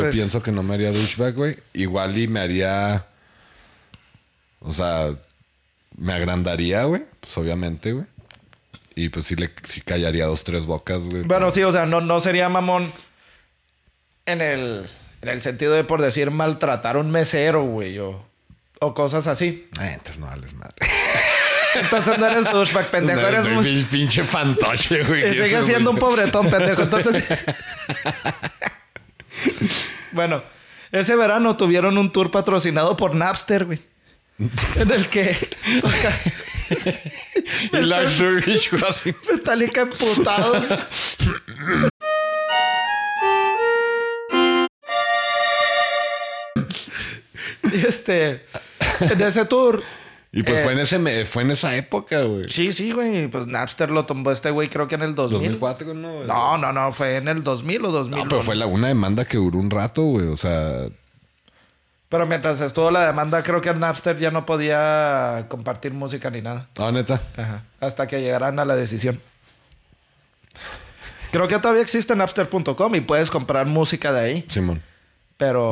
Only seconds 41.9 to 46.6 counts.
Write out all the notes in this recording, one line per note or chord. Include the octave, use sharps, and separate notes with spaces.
D#5
F#5 A#5
G#5
G4 A5
A#4
C4 F4
D5 F5 A#6